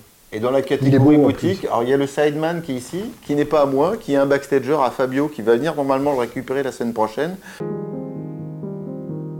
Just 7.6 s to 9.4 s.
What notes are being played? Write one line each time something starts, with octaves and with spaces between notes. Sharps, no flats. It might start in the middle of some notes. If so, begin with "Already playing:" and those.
Already playing: D#3 F3 G#3
G3
C4
D#3
D#3
G3
C4
D#3